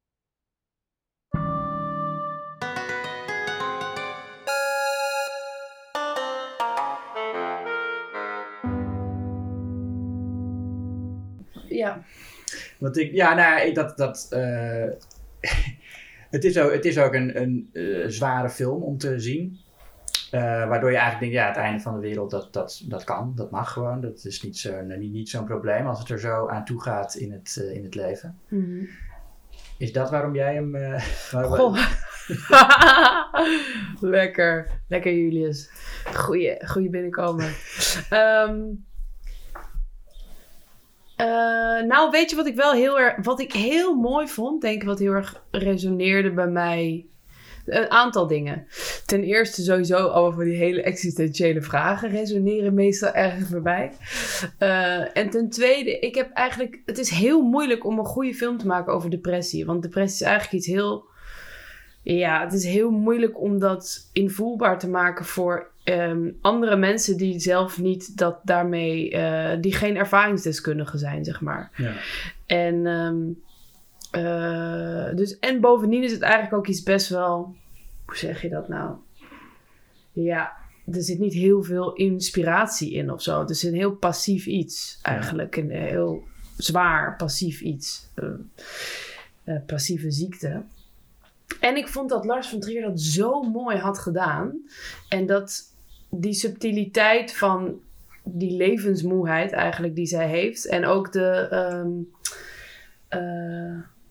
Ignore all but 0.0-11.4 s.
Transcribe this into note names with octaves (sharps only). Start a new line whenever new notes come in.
D#3 G3 C#4 D5
B3
F#4
B4
D#5
G#4
F#5
C4
F#5
D5
C#5 G#5 F6
D4
C4
A#3
C#3
A3
F2
A#4
G#2
E2 G2 B3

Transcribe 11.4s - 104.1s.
Ja. Want ik, ja, nou, ja, ik- dat, dat, eh, het, is ook, het is ook een, een eh, zware film om te zien. Eh, waardoor je eigenlijk denkt, ja, het einde van de wereld, dat, dat, dat kan, dat mag gewoon. Dat is niet zo'n niet, niet zo'n probleem als het er zo aan toe gaat in het, in het leven. Mhm. Is dat waarom jij hem... Goh. Lekker. Lekker, Julius. Goeie, goeie binnenkomen. Ehm, eh, nou, weet je wat ik wel heel erg... Wat ik heel mooi vond, denk ik, wat heel erg resoneerde bij mij... Een aantal dingen. Ten eerste sowieso over die hele existentiële vragen resoneren meestal erg bij mij. Eh, en ten tweede, ik heb eigenlijk... Het is heel moeilijk om een goede film te maken over depressie. Want depressie is eigenlijk iets heel... Ja, het is heel moeilijk om dat invoelbaar te maken voor ehm, andere mensen die zelf niet dat daarmee, eh, die geen ervaringsdeskundigen zijn, zeg maar. Ja. En, ehm, eh, dus, en bovendien is het eigenlijk ook iets best wel, hoe zeg je dat nou? Ja, er zit niet heel veel inspiratie in of zo. Het is een heel passief iets eigenlijk. Een heel zwaar passief iets. Eh, eh, passieve ziekte. En ik vond dat Lars van Trier dat zo mooi had gedaan. En dat die subtiliteit van die levensmoeheid eigenlijk die zij heeft. En ook de, ehm, eh,